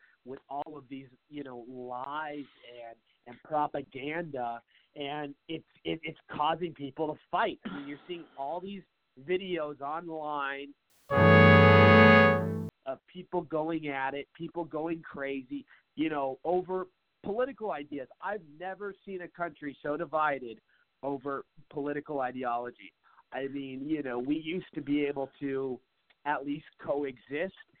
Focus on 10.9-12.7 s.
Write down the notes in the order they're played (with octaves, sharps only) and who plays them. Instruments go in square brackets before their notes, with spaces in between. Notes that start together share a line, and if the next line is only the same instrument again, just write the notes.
[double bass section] G2 E3 A3 [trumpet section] B3 G#4 C#5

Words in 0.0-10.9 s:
with all of these you know lies and and propaganda, and it's it, it's causing people to fight. I mean, you're seeing all these videos online